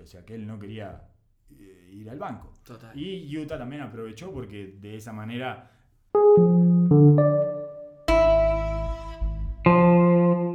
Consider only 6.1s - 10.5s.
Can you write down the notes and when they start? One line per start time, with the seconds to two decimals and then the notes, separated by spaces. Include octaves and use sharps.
6.15 G#4
6.37 F3
6.91 D3
7.18 D5
8.08 G#1 E4
9.21 G#1
9.66 F3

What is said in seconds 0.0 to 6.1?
O sea, que él no quería ir al banco. Total. Y Utah también aprovechó porque de esa manera